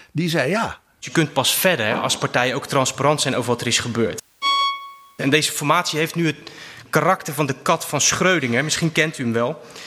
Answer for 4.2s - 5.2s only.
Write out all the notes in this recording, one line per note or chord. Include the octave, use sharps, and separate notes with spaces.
C#6